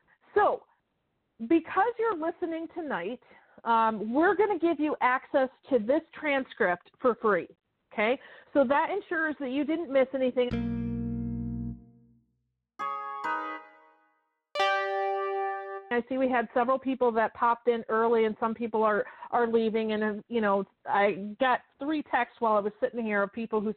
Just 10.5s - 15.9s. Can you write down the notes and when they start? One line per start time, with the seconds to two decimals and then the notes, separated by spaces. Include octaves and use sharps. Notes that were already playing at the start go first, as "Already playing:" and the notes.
10.51 B1 A#3
12.79 G#4 C#5
13.24 D#4 A#4 B4
14.55 G4 D5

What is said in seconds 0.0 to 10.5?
So because you're listening tonight, um, we're going to give you access to this transcript for free. Okay, so that ensures that you didn't miss anything.